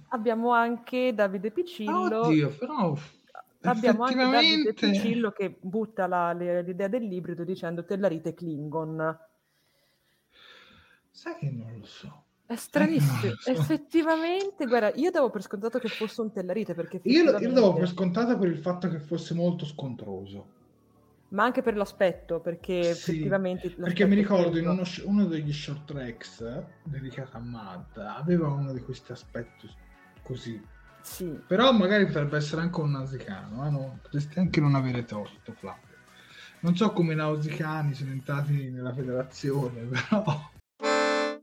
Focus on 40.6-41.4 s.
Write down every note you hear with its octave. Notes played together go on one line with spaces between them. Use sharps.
A3 C4 D4